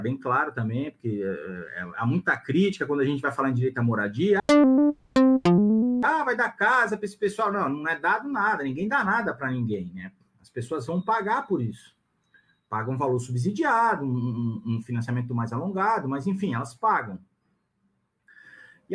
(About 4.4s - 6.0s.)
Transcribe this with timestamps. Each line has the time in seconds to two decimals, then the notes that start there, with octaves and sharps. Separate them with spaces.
4.49 D4
4.64 C4
4.78 D4
5.16 C4
5.45 F3
5.58 G#3
5.70 A3
5.82 B3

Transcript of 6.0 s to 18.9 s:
ah, vai dar casa para esse pessoal. Não, não é dado nada, ninguém dá nada para ninguém, né? As pessoas vão pagar por isso. Pagam um valor subsidiado, um, um financiamento mais alongado, mas enfim, elas pagam. E